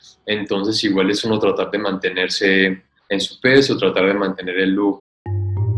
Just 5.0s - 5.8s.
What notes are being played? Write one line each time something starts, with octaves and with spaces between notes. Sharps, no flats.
G2
A2